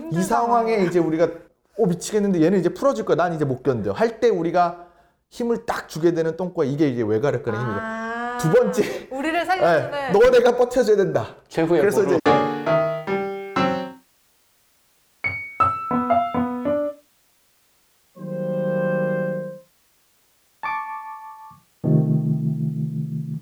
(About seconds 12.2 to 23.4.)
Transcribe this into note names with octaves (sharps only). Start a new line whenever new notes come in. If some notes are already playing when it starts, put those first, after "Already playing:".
D3 A#3 F#4 G#4 C#5 D5
D#3 E4
G3
F#3 C4 E6
C#7
E6
B3
F5
B3
D4
D#3 F#3 G3 A#3 C5
A5 C#6 D6
C3 D#3 F3 A3